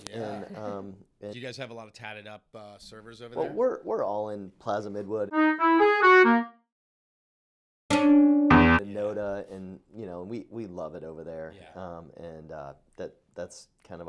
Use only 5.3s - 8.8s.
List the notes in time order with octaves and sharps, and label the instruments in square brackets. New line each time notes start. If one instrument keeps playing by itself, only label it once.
[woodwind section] D#4
E4
G#4
F#4
A#3
[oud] C#4 D4
[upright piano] E2